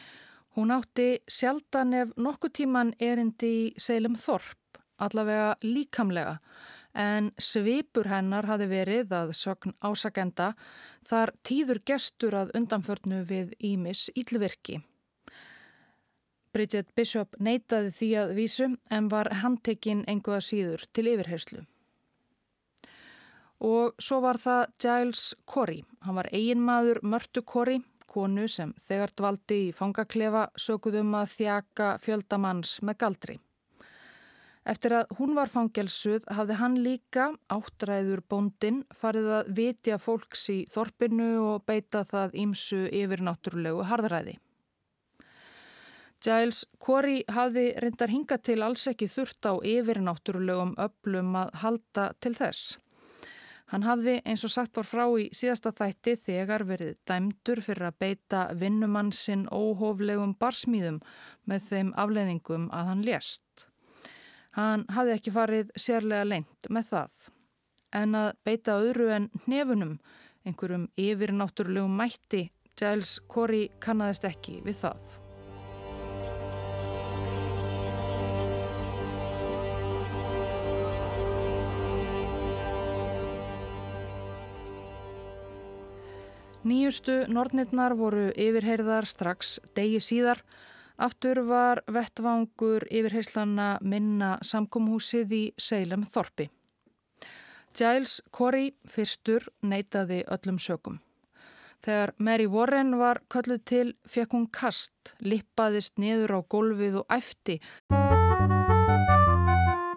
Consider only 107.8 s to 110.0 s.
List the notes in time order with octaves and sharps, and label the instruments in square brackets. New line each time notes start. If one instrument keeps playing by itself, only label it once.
[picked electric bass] G2 [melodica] C#4
[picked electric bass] F2 [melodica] A4
[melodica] F#4
[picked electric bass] G2
[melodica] F#4
[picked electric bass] F#2 [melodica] A4
[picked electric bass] G2 [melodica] F#5
[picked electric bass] F#2 [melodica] D5
[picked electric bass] F2 [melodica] F4
[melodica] F#5
F4